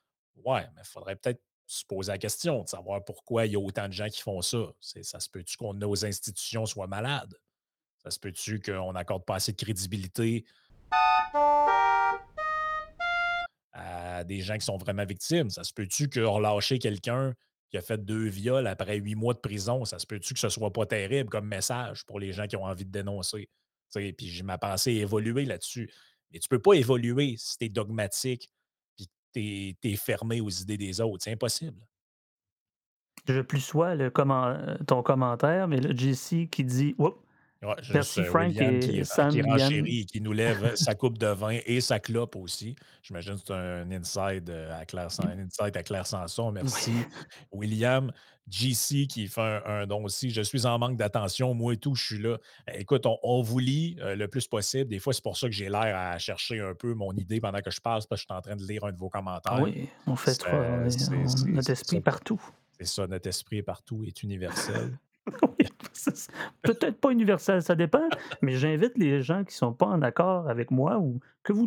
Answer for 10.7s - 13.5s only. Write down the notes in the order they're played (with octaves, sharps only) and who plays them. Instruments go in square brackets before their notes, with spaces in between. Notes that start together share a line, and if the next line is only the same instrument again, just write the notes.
[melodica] F#5 A5 D#6
D4
G4 A#4
D#5
F5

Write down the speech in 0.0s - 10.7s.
Ouais, mais il faudrait peut-être se poser la question de savoir pourquoi il y a autant de gens qui font ça. Ça se peut-tu qu'on nos institutions soient malades? Ça se peut-tu qu'on n'accorde pas assez de crédibilité